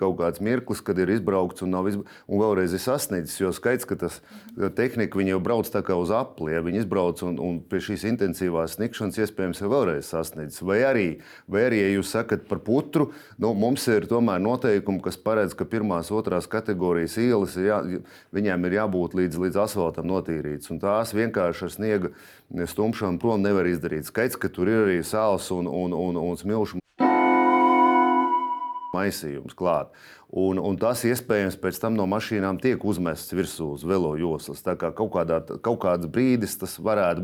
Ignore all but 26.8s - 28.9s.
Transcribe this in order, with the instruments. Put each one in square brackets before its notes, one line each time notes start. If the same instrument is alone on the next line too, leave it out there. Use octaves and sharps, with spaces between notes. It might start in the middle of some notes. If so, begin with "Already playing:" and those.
[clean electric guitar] C4 D#4 A4 [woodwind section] F4 F#5 [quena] B5